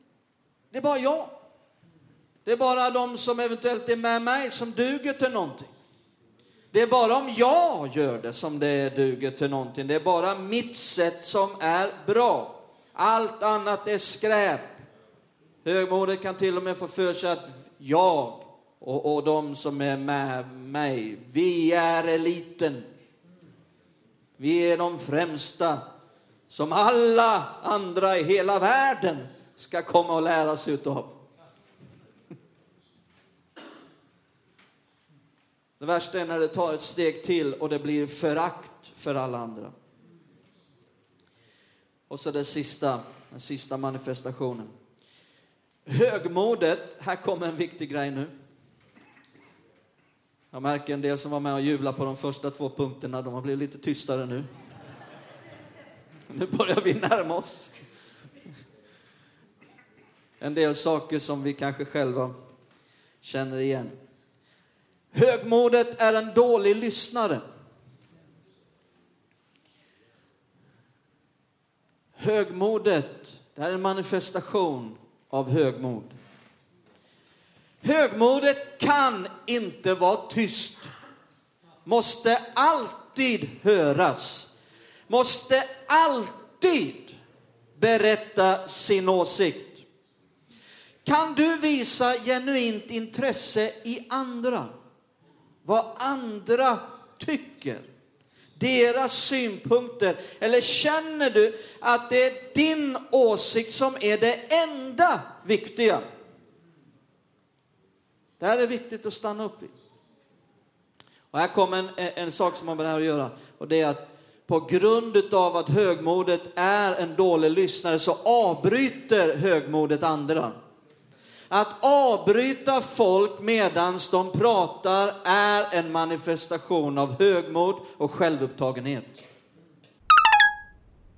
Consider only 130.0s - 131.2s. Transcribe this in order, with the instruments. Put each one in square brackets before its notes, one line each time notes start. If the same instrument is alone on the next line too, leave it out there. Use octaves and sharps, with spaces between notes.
[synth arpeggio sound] D#6
E6
A5
G#5
G#6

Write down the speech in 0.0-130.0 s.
det är bara jag. Det är bara de som eventuellt är med mig som duger till någonting. Det är bara om jag gör det som det duger till någonting. Det är bara mitt sätt som är bra. Allt annat är skräp. Högmodet kan till och med få för sig att jag och, och de som är med mig, vi är eliten. Vi är de främsta som alla andra i hela världen ska komma och lära sig utav. Det värsta är när det tar ett steg till och det blir förakt för alla andra. Och så det sista, den sista manifestationen. Högmodet, här kommer en viktig grej nu. Jag märker en del som var med och jublade på de första två punkterna, de har blivit lite tystare nu. Nu börjar vi närma oss. En del saker som vi kanske själva känner igen. Högmodet är en dålig lyssnare. Högmodet, det är en manifestation av högmod. Högmodet kan inte vara tyst. Måste alltid höras. Måste alltid berätta sin åsikt. Kan du visa genuint intresse i andra? Vad andra tycker? Deras synpunkter? Eller känner du att det är din åsikt som är det enda viktiga? Det här är viktigt att stanna upp vid. Och här kommer en, en sak som har med det här att göra. Och det är att på grund av att högmodet är en dålig lyssnare så avbryter högmodet andra. Att avbryta folk medan de pratar är en manifestation av högmod och självupptagenhet.